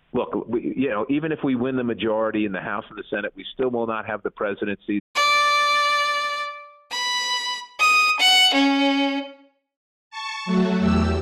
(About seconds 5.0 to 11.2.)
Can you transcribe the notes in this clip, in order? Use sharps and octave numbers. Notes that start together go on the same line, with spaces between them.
D5
B5
D#6
F#5
C#4
A5 C#6
F#3 A3 F#4
E2 G4 E6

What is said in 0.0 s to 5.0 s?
look, we, you know, even if we win the majority in the House and the Senate, we still will not have the presidency.